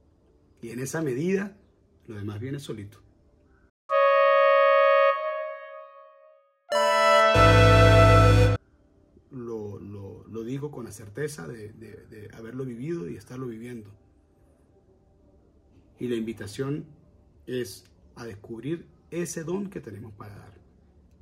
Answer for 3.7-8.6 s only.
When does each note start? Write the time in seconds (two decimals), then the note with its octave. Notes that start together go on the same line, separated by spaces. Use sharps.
3.90 C#5 D#5
6.72 A3 D5 E5 B5
7.34 A1 G#2 B4